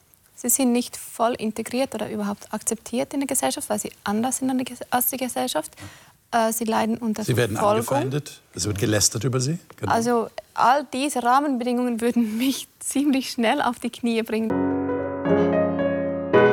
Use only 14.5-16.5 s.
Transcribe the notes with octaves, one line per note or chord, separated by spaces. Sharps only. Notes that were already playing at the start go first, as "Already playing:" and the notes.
Already playing: F#2 C#3 F#3 B4
B4
B4
C#5
F#2 F3 G#3 C#5
D#5
C#5
B2 G#3 B4